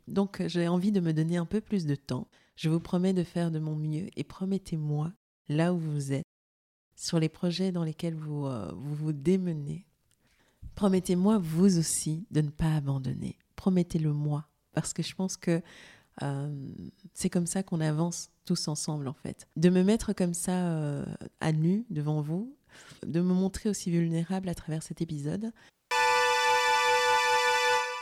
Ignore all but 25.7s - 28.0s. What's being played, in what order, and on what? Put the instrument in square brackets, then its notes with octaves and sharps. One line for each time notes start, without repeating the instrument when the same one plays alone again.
[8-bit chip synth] B4 A5 D6